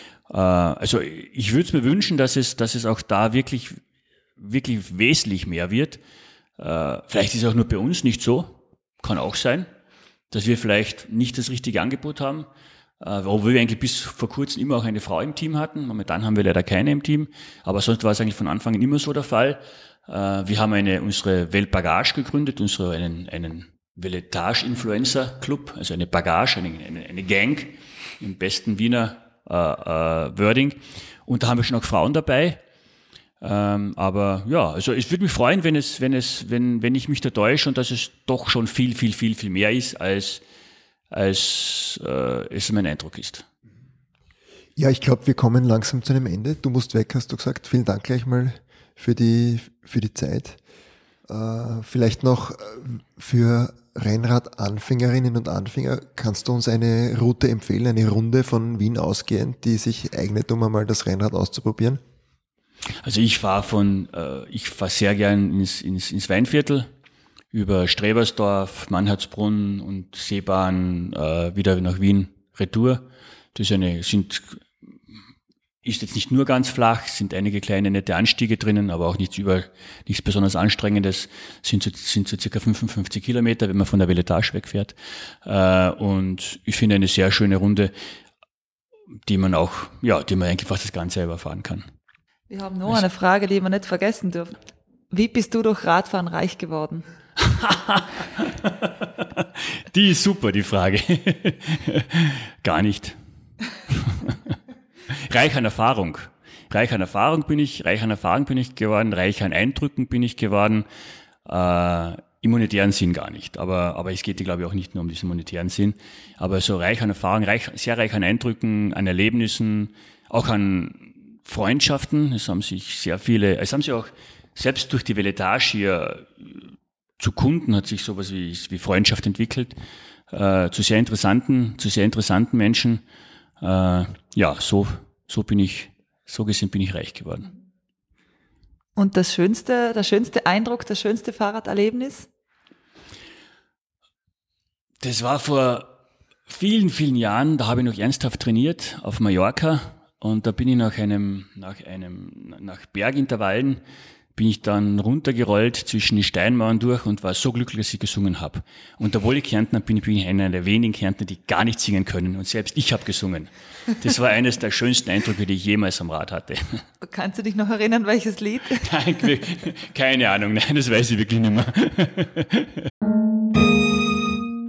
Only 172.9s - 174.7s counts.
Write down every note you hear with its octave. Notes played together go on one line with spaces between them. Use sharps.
G#3 A3
D#2 G#3 A#3 D#6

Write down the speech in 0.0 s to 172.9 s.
Äh, also ich würde es mir wünschen, dass es, dass es auch da wirklich, wirklich wesentlich mehr wird. Äh, vielleicht ist es auch nur bei uns nicht so, kann auch sein, dass wir vielleicht nicht das richtige Angebot haben. Äh, obwohl wir eigentlich bis vor kurzem immer auch eine Frau im Team hatten. Momentan haben wir leider keine im Team, aber sonst war es eigentlich von Anfang an immer so der Fall. Äh, wir haben eine, unsere Welt Bagage gegründet, unsere, einen, einen Veletage Influencer Club, also eine Bagage, eine, eine, eine Gang im besten Wiener äh, äh, Wording. Und da haben wir schon auch Frauen dabei. Ähm, aber ja, also es würde mich freuen, wenn es, wenn es, wenn, wenn ich mich da täusche und dass es doch schon viel, viel, viel, viel mehr ist, als, als äh, es mein Eindruck ist. Ja, ich glaube, wir kommen langsam zu einem Ende. Du musst weg, hast du gesagt. Vielen Dank gleich mal für die, für die Zeit. Äh, vielleicht noch äh, für Rennrad-Anfängerinnen und Anfänger, kannst du uns eine Route empfehlen, eine Runde von Wien ausgehend, die sich eignet, um einmal das Rennrad auszuprobieren? Also ich fahre von, äh, ich fahre sehr gern ins, ins, ins Weinviertel über Strebersdorf, Mannhardsbrunn und Seebahn äh, wieder nach Wien Retour. Das ist eine, sind ist jetzt nicht nur ganz flach, sind einige kleine nette Anstiege drinnen, aber auch nichts über, nichts besonders anstrengendes, sind so, sind so circa 55 Kilometer, wenn man von der Veletage wegfährt. Äh, und ich finde eine sehr schöne Runde, die man auch, ja, die man eigentlich fast das Ganze selber fahren kann. Wir haben noch eine Frage, die wir nicht vergessen dürfen. Wie bist du durch Radfahren reich geworden? die ist super, die Frage. Gar nicht. reich an Erfahrung. Reich an Erfahrung bin ich, reich an Erfahrung bin ich geworden, reich an Eindrücken bin ich geworden. Äh, im monetären Sinn gar nicht. Aber, aber es geht, glaube ich, auch nicht nur um diesen monetären Sinn. Aber so reich an Erfahrung, reich, sehr reich an Eindrücken, an Erlebnissen, auch an Freundschaften. Es haben sich sehr viele, es haben sich auch selbst durch die Veletage hier zu Kunden hat sich sowas wie, wie Freundschaft entwickelt, äh, zu sehr interessanten, zu sehr interessanten Menschen. Äh, ja, so, so bin ich, so gesehen bin ich reich geworden. Und das schönste, der schönste Eindruck, das schönste Fahrraderlebnis? Das war vor vielen, vielen Jahren, da habe ich noch ernsthaft trainiert auf Mallorca und da bin ich nach einem, nach einem, nach Bergintervallen bin ich dann runtergerollt zwischen die Steinmauern durch und war so glücklich, dass ich gesungen habe. Und obwohl ich Kärntner bin, bin ich einer der wenigen Kärntner, die gar nicht singen können. Und selbst ich habe gesungen. Das war eines der schönsten Eindrücke, die ich jemals am Rad hatte. Kannst du dich noch erinnern, welches Lied? Nein, keine Ahnung. Nein, das weiß ich wirklich nicht mehr.